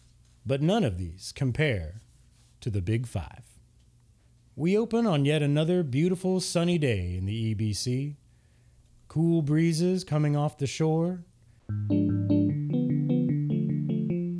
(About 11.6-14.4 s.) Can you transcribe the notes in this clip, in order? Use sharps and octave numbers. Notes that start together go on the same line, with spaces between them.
G#2
F3 G#3 D4
G#2
F3 G#3 D4
D3
F3 B3
D3
F3 B3
D3
F3 A3
D3
F3 A3
F3